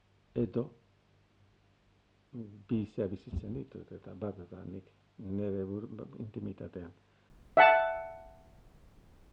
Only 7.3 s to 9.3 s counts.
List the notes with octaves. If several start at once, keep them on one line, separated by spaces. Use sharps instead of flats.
E5 F#5 A5